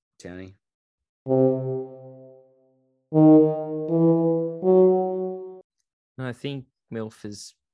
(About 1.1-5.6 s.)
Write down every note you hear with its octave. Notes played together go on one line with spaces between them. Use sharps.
C3
D#3
E3
F#3